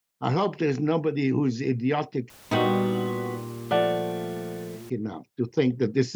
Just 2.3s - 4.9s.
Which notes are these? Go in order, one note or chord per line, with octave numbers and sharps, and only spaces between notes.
A#2 G3 B3 D#4 F#4
F3 A3 D5 F#5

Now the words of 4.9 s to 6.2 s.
enough to think that this